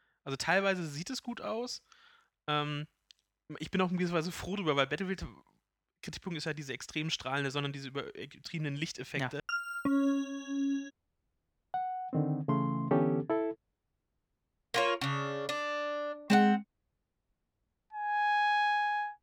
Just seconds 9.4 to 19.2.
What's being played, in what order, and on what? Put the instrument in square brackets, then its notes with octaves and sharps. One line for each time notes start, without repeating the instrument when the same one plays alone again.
[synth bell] F6
C#4
[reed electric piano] F#5
D3 D#3 C4
C#3 E3 A3 C#4 C6
D3 E3 B3 C#4 G4 A4
E4 A4
[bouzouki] A#3 F4 C#5
C#3 D4
D4
[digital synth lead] G#3 [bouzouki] C4 D4 F#5
[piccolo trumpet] G#5